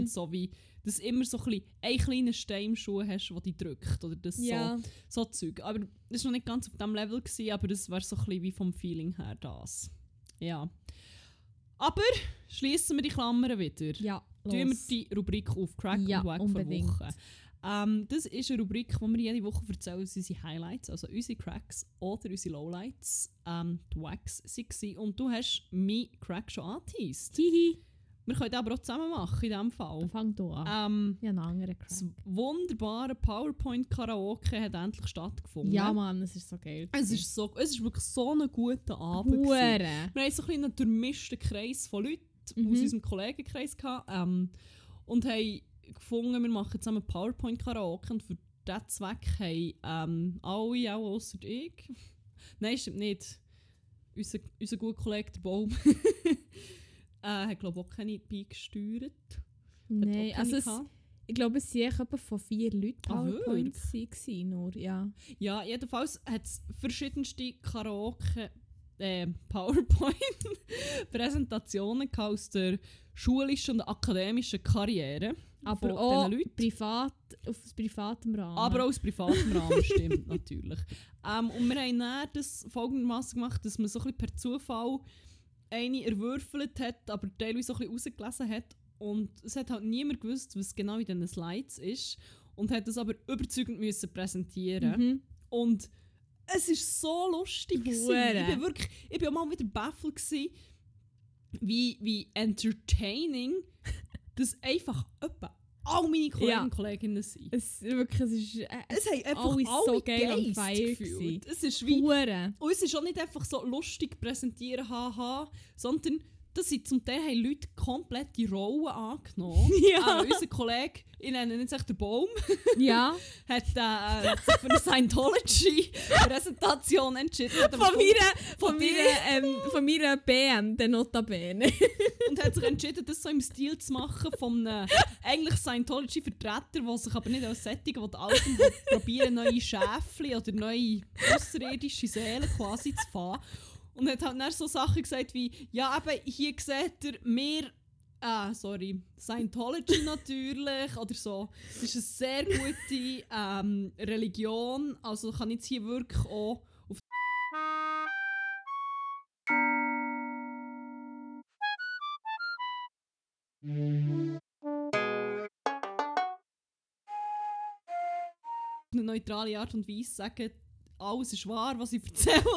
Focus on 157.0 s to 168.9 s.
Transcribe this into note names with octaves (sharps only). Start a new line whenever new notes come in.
B5
D#4
G5
C#6
B3 D4 A#5 F6 B6 C#7
G#5
F#6
D6
A5
F6
B5
D3
E4
D4
B2 G#3
C#4
G3
D4
F#4
G#5
F5
A#5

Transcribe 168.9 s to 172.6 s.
eine neutrale Art und Weise sagen, alles ist wahr, was ich erzähle.